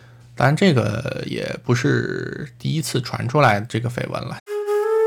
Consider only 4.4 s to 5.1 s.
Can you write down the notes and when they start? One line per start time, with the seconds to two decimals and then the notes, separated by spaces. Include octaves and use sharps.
4.48 G#4
4.66 G#4
4.83 A4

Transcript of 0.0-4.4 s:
当然，这个也不是第一次传出来这个绯闻了。